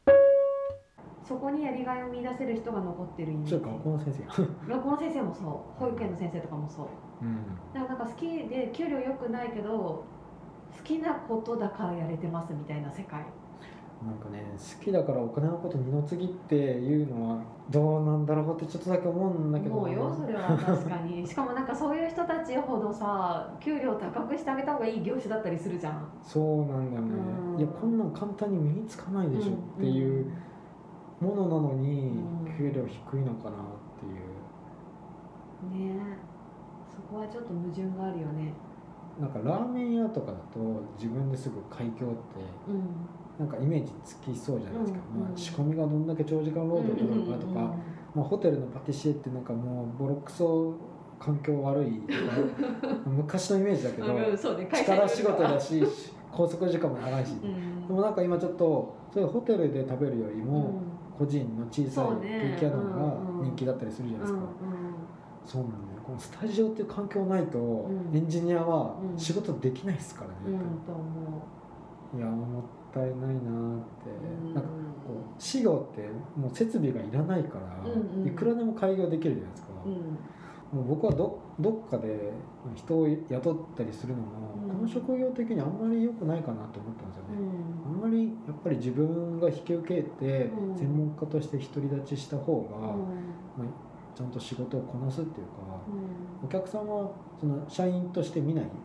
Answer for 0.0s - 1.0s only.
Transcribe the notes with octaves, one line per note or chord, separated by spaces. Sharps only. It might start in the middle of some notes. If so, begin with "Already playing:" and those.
C#5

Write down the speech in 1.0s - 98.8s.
そこにやりがいを見出せる人が残ってるイメージ。学校の先生や。学校の先生もそう。保育園の先生とかもそううん。だからなんか好きで給料良くないけど好きなことだからやれてますみたいな世界。なんかね好きだからお金のこと二の次っていうのはどうなんだろうってちょっとだけ思うんだけど思うよそれは。確かに。しかもなんかそういう人たちほどさ給料高くしてあげた方がいい業種だったりするじゃん。そうなんだよね。うん。いやこんなん簡単に身につかないでしょっていうものなのにうん。給料低いのかなっていう。ね。えそこはちょっと矛盾があるよね。なんかラーメン屋とかだと自分ですぐ開業ってうん。なんかイメージつきそうじゃないですか、うん。まあ、仕込みがどんだけ長時間労働だろうかとか、まあ、ホテルのパティシエってなんかもうボロクソ環境悪いとか 昔のイメージだけど、うんそうね。力仕事だし拘束時間も長いし、うん。でもなんか今ちょっとそういうホテルで食べるよりうも、ん。個人の小さいそうね。ケーキ屋の方がうんうん人気だったりするじゃないですか、うんそうなんだよこのスタジオっていう環境ないと、ん。エンジニアはうん仕事できないですからね、うん。うんと思いやもったいないなーって、うなんかこう事業ってもう設備がいらないから、うんうん。いくらでも開業できるじゃないですか、うん。もう僕はどどっかで人を雇ったりするのも、うん。この職業的にあんまり良くないかなと思ったんですようね、ん。あんまりやっぱり自分が引き受けてうん。専門家として独り立ちした方が、うん。まあ、ちゃんと仕事をこなすっていうか、うん。お客さんはその社員として見ない